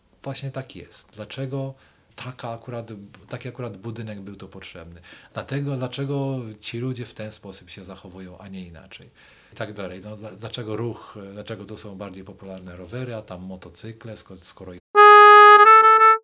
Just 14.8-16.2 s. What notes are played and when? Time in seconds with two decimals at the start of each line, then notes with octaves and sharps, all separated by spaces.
14.96 G#4
15.58 G#4
15.65 A4
15.83 A4
15.99 A4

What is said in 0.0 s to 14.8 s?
właśnie tak jest? Dlaczego taka akurat, taki akurat budynek był to potrzebny. Dlatego, dlaczego ci ludzie w ten sposób się zachowują, a nie inaczej. I tak dalej. No, dlaczego ruch, dlaczego to są bardziej popularne rowery, a tam motocykle, skoro, skoro i